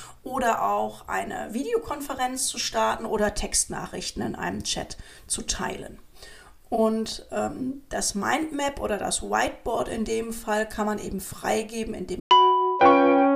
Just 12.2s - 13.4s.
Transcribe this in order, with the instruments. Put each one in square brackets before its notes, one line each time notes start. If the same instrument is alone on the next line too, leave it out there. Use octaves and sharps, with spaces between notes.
[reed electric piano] F#4 [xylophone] B5
[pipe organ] C#4 [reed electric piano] F4 B4 [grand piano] G5 C#6